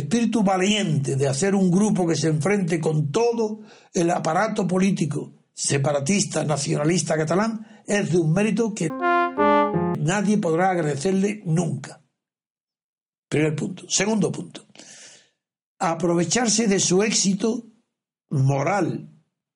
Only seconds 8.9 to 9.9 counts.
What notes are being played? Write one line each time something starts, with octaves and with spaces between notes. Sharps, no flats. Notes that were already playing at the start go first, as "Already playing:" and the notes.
Already playing: C4
F4
G#3 D4
F3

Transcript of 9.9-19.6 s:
nadie podrá agradecerle nunca. Primer punto. Segundo punto. Aprovecharse de su éxito moral